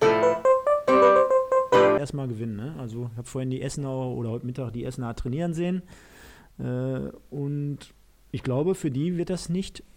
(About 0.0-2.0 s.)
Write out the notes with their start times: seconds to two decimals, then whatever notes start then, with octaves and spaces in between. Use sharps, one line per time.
0.01 A2 F3 A3 E4 A4
0.23 B4
0.45 C5
0.67 D5
0.87 G3 C4 G4 C5
1.02 B4
1.16 C5
1.30 C5
1.52 C5
1.72 A2 F3 A3 D4 G4 B4